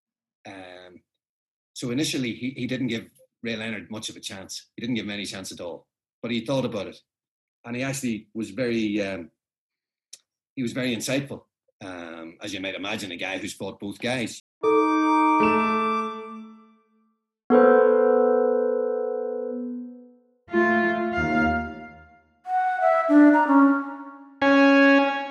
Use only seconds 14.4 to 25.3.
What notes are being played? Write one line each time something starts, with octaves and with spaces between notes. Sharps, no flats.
D#4 A4 D6
A3 E7
B3 A4 B4 C5
A3 F4
D#2 F5
F#5
E5
D4
A#5
C#4
C#4 G#5